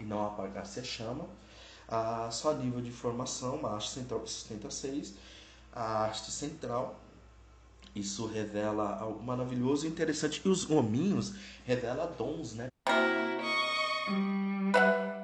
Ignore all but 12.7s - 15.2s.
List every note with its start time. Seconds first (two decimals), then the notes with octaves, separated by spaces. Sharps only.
12.87 C3 A#3 E4 F#4 A#4
13.41 D#5 C#6
14.05 G3
14.74 B4 E5 F#5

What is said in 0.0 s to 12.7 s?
não apagasse a chama. Só a nível de formação, a haste central que sustenta seis, a haste central. Isso revela algo maravilhoso e interessante. E os gominhos revela dons, né?